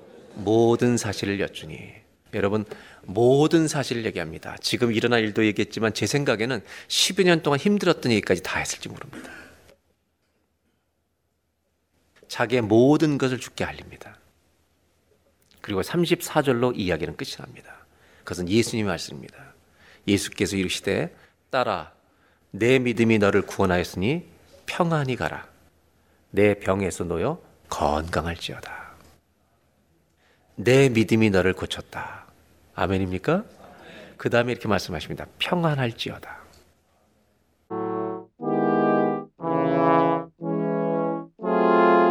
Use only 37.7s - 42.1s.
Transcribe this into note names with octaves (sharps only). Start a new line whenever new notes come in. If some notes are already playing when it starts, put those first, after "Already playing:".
Already playing: A2 F#3 A3
D#3 G#3 B3 E4 G4
D#2 C#3 E3
E3 G#3 C#4
F#3 A3 C4 F4 G#4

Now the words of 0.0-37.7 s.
모든 사실을 여쭈니 여러분 모든 사실을 얘기합니다. 지금 일어난 일도 얘기했지만 제 생각에는 10여 년 동안 힘들었던 얘기까지 다 했을지 모릅니다. 자기의 모든 것을 죽게 알립니다. 그리고 34절로 이야기는 끝이 납니다. 그것은 예수님의 말씀입니다. 예수께서 이르시되 따라 내 믿음이 너를 구원하였으니 평안히 가라. 내 병에서 놓여 건강할지어다. 내 믿음이 너를 고쳤다. 아멘입니까? 그 다음에 이렇게 말씀하십니다. 평안할지어다.